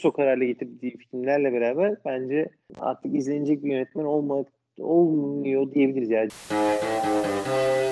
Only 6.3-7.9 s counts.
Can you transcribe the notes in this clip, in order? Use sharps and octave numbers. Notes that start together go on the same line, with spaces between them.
G#2
A2
G#2
G2
C3